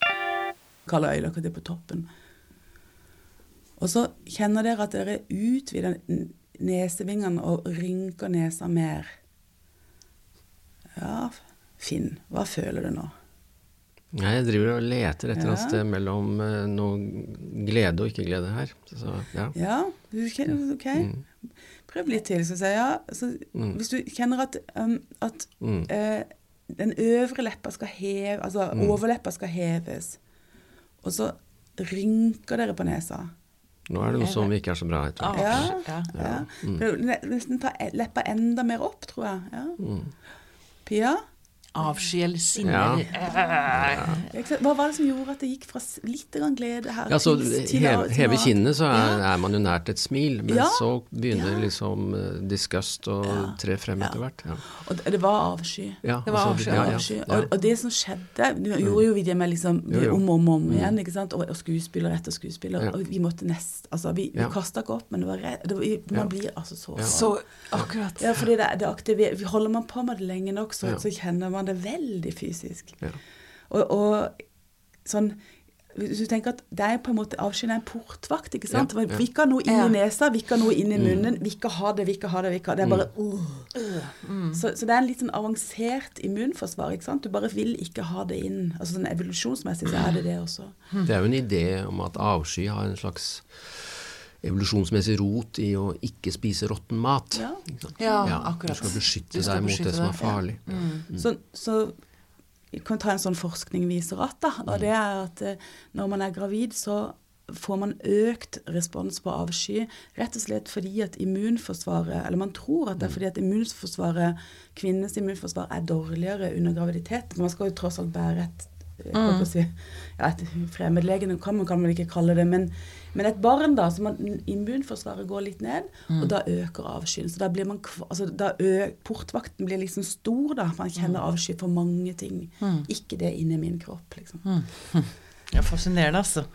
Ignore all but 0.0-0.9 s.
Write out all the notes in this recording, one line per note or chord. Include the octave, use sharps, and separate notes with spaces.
F4 G4 D5 F5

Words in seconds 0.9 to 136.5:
kaller øyelokka, det er på toppen. Og så kjenner dere at dere utvider nesevingene og rynker nesa mer. Ja, Finn, hva føler du nå? Nei, jeg driver og leter et eller annet Ja. sted mellom eh, noe glede og ikke glede her. Så, ja. Ja, ok. okay. ok. Prøv litt til. Så sier jeg, så Mm. Hvis du kjenner at, um, at Mm. eh, den øvre leppa skal heve, altså overleppa skal heves, og så rynker dere på nesa. Nå er det noe som ikke er så bra. Jeg tror. Ja, Ja. ja. Ja. Ne- Nesten ta e- leppa enda mer opp, tror jeg. Ja. Mm. Pia? Avsky eller sinne Ja. Hva var det som gjorde at det gikk fra litt glede her Ja, så til- heve, heve kinnet, så er, Ja. er man jo nært et smil. Men Ja. så begynner Ja. liksom uh, disgust å Ja. tre frem etter hvert. Ja. Og det, det var avsky. Ja, Det var altså, avsky, ja, ja, avsky. Og, og det som skjedde Du gjorde jo vi det med liksom jo. om og om, om igjen, ikke sant? Og, og skuespiller etter skuespiller. Ja. Og vi måtte nest Altså, vi, vi Ja. kasta ikke opp, men det var redd, det man blir altså så Ja. Så akkurat. Ja, fordi det, det aktiverer vi Holder man på med det lenge nok, så, Ja. så kjenner man det veldig fysisk. Ja. Og, og sånn hvis du tenker at det er på en måte Avskyen er en portvakt. ikke sant? Ja, ja. Vi ikke har noe inn Ja. i nesa, vi ikke har noe inn i munnen. Vi ikke har det, vi ikke har det. vi ikke har Det Det er bare uh. så, så det er en litt sånn avansert immunforsvar. ikke sant? Du bare vil ikke ha det inn. Altså sånn Evolusjonsmessig så er det det også. Det er jo en idé om at avsky har en slags evolusjonsmessig rot i å ikke spise råtten mat. Ja. ja, ja akkurat. Du skal beskytte Du skal deg mot beskytte det som er farlig. Så, så jeg kan ta en sånn forskning viser at, da, og det er at eh, når man er gravid, så får man økt respons på avsky, rett og slett fordi at immunforsvaret, eller man tror at det er fordi at immunforsvaret, kvinnenes immunforsvar er dårligere under graviditet. men man skal jo tross alt bære et på å si, ja, et fremmedlegende kan man, kan man ikke kalle det, men, men et barn da, så man, immunforsvaret går litt ned, og da øker avskyen. Så da blir man, altså da portvakten blir liksom stor da, man kjenner avsky for mange ting. Ikke det inni min kropp, liksom. Ja, fascinerende, altså.